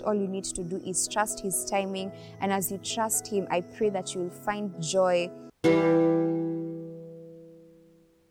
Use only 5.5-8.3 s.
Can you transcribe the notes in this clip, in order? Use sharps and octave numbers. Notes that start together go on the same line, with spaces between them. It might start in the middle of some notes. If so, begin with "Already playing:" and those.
E3 G3 G4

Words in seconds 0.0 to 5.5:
All you need to do is trust His timing, and as you trust Him, I pray that you will find joy